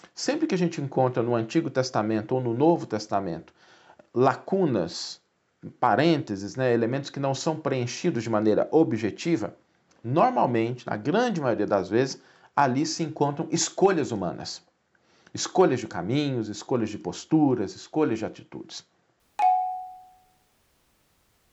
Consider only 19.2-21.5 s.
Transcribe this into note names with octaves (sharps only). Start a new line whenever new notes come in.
F#5 G#5